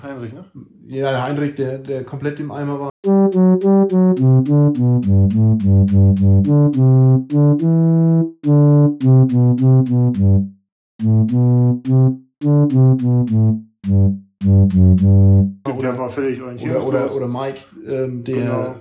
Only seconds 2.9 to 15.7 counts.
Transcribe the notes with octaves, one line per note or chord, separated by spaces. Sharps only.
G3
F#3
G3
F#3
C3
D3
B2
G2
A2
G2
G2
G2
D3
C3
D3
E3
D3
C3
B2
C3
B2
G2
A2
B2
C3
D3
C3
B2
A2
G2
G2
F#2
G2